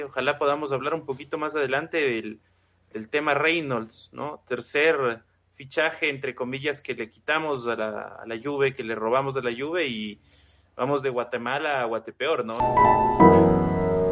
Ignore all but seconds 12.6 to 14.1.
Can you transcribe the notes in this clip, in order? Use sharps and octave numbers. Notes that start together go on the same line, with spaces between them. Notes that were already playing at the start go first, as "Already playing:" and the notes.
Already playing: B2 A5
B5
A5
F#2 E3 B3 B5